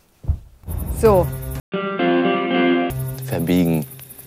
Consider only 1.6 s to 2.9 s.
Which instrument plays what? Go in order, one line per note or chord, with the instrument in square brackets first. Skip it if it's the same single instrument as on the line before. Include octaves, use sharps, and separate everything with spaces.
[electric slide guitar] G3
C4 F4
G3
C4 F4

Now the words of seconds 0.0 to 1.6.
So.